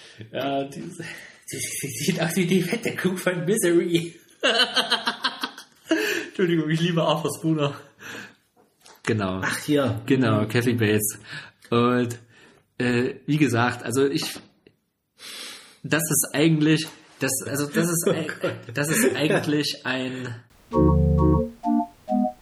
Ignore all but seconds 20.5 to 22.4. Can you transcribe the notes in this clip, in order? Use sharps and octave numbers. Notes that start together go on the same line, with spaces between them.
D#2 D3 F3 D#4 F#4
D#4 F#4
A#3 D4
G#3 B3